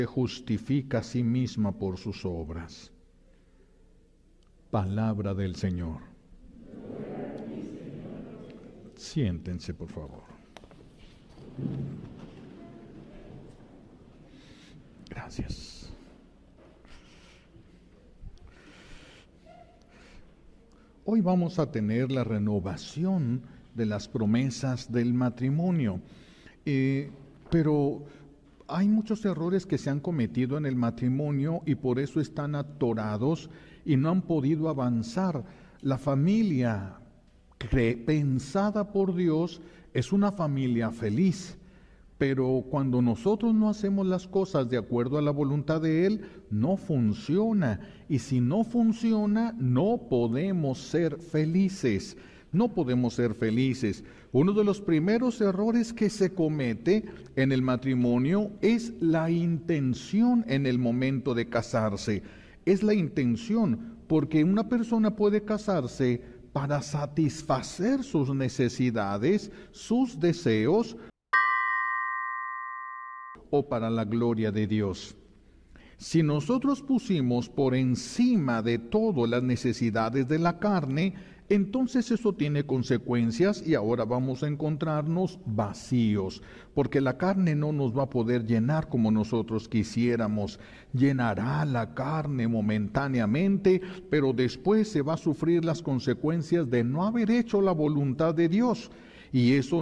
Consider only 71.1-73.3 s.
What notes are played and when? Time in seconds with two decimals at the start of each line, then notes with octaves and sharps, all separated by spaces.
71.33 C6 D6 G6 A#6 B6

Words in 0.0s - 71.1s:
justifica a sí misma por sus obras. Palabra del Señor. Siéntense, por favor. Gracias. Hoy vamos a tener la renovación de las promesas del matrimonio, Eh, pero hay muchos errores que se han cometido en el matrimonio y por eso están atorados y no han podido avanzar. La familia pensada por Dios es una familia feliz. Pero cuando nosotros no hacemos las cosas de acuerdo a la voluntad de Él, no funciona. Y si no funciona, no podemos ser felices. No podemos ser felices. Uno de los primeros errores que se comete en el matrimonio es la intención en el momento de casarse. Es la intención, porque una persona puede casarse para satisfacer sus necesidades, sus deseos